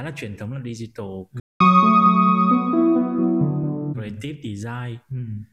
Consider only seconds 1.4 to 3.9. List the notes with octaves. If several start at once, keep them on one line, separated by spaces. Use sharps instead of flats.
F#3 C#6 D#6
A3
F#3
F#3
B3
E4
B3
F#3
D3
D3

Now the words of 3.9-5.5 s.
creative ừ. design ừ.